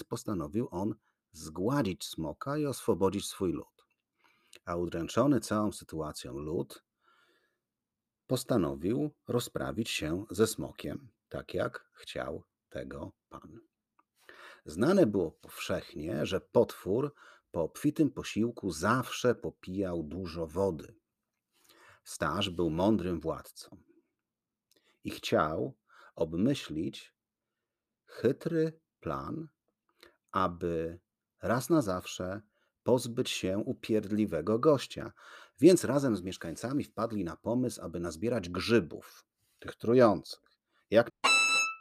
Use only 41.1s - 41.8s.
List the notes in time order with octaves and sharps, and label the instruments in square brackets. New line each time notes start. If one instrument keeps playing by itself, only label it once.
[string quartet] E6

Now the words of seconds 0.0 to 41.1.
postanowił on zgładzić smoka i oswobodzić swój lud. A udręczony całą sytuacją lud postanowił rozprawić się ze smokiem, tak jak chciał tego pan. Znane było powszechnie, że potwór po obfitym posiłku zawsze popijał dużo wody. Staż był mądrym władcą i chciał obmyślić chytry plan, aby raz na zawsze pozbyć się upierdliwego gościa. Więc razem z mieszkańcami wpadli na pomysł, aby nazbierać grzybów, tych trujących, jak